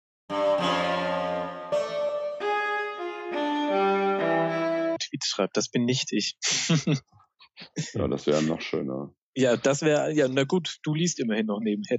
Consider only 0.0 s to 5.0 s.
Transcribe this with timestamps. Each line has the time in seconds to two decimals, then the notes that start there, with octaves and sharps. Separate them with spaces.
0.30 G2
0.58 F2 F3 C#4
1.72 A3 D5
2.40 G#4
2.98 F4
3.32 D4
3.71 G3
4.18 E3
4.49 E4